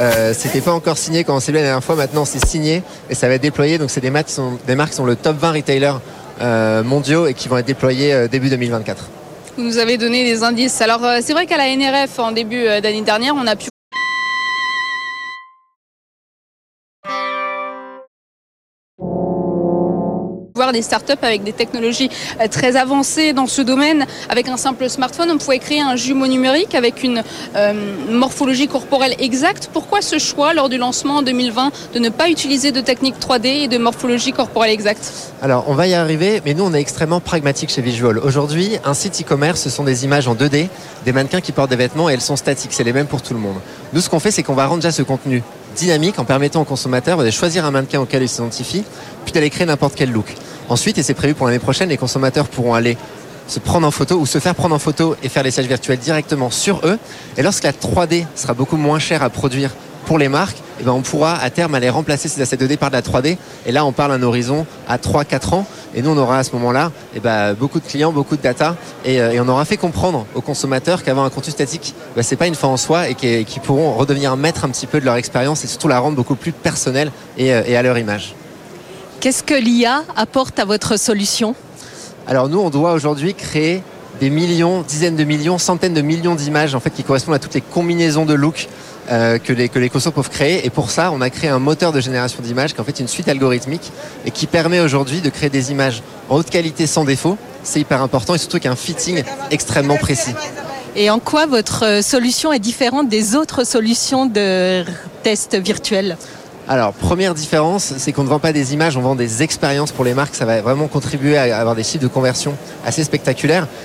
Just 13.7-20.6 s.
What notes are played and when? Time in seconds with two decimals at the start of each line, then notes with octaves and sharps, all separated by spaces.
13.92 C6 B6
17.04 G3 C4 D5 D6
19.01 C#2 A2 F3 F#3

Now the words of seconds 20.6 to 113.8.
voir des startups avec des technologies euh, très avancées dans ce domaine. Avec un simple smartphone, on pouvait créer un jumeau numérique avec une morphologie corporelle exacte. Pourquoi ce choix lors du lancement en 2020 de ne pas utiliser de technique 3D et de morphologie corporelle exacte? Alors on va y arriver, mais nous on est extrêmement pragmatique chez Visual. Aujourd'hui, un site e-commerce, ce sont des images en 2D, des mannequins qui portent des vêtements et elles sont statiques. C'est les mêmes pour tout le monde. Nous ce qu'on fait, c'est qu'on va rendre déjà ce contenu dynamique en permettant aux consommateurs de choisir un mannequin auquel ils s'identifient, puis d'aller créer n'importe quel look. Ensuite, et c'est prévu pour l'année prochaine, les consommateurs pourront aller se prendre en photo ou se faire prendre en photo et faire les sièges virtuels directement sur eux. Et lorsque la 3D sera beaucoup moins chère à produire pour les marques, eh ben on pourra à terme aller remplacer ces assets 2D par de la 3D. Et là, on parle d'un horizon à 3-4 ans. Et nous, on aura à ce moment-là eh ben, beaucoup de clients, beaucoup de data. Euh, et, on aura fait comprendre aux consommateurs qu'avoir un contenu statique, ben, c'est pas une fin en soi et qu'ils pourront redevenir maîtres un petit peu de leur expérience et surtout la rendre beaucoup plus personnelle et, euh, et à leur image. Qu'est-ce que l'IA apporte à votre solution? Alors nous, on doit aujourd'hui créer des millions, dizaines de millions, centaines de millions d'images en fait qui correspondent à toutes les combinaisons de looks euh, que les que les peuvent créer. Et pour ça, on a créé un moteur de génération d'images qui est en fait une suite algorithmique et qui permet aujourd'hui de créer des images en haute qualité sans défaut. C'est hyper important et surtout qu'un fitting extrêmement précis. Et en quoi votre solution est différente des autres solutions de tests virtuels alors, première différence, c'est qu'on ne vend pas des images, on vend des expériences pour les marques. Ça va vraiment contribuer à avoir des chiffres de conversion assez spectaculaires.